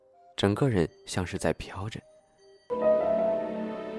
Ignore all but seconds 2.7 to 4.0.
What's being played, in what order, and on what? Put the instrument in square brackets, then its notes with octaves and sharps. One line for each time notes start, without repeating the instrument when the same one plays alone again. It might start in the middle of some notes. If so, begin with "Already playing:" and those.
Already playing: [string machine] F#3 A3 D#4 A4 [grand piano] B4
[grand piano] D#5
E5
E5